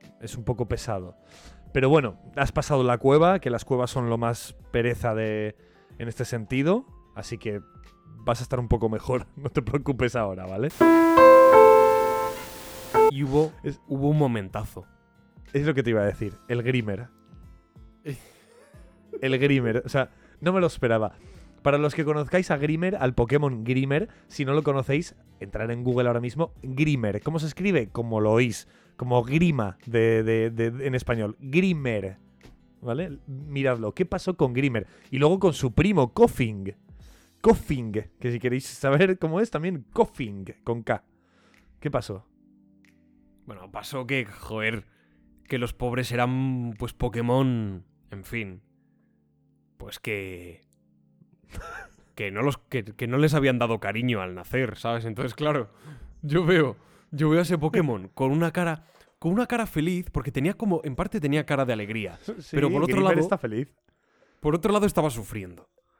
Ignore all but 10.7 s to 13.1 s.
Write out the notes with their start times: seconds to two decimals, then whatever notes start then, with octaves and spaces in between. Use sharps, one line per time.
10.81 E4
11.17 C5
11.53 A4
12.94 A4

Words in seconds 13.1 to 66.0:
Y hubo, Es- hubo un momentazo. Es lo que te iba a decir, el Grimer. El Grimer, o sea, no me lo esperaba. Para los que conozcáis a Grimer, al Pokémon Grimer, si no lo conocéis, entrar en Google ahora mismo. Grimer, ¿cómo se escribe? Como lo oís, como grima de, de- en español. Grimer, ¿vale? Miradlo, ¿qué pasó con Grimer? Y luego con su primo, Koffing. Koffing, que si queréis saber cómo es, también Koffing, con K. ¿Qué pasó? Bueno, pasó que, joder, que los pobres eran, pues, Pokémon, en fin. Pues que... Que no, los, que, que no les habían dado cariño al nacer, ¿sabes? Entonces, claro, yo veo, yo veo a ese Pokémon con una cara, con una cara feliz, porque tenía como, en parte tenía cara de alegría. Pero por otro lado- está feliz. Por otro lado estaba sufriendo.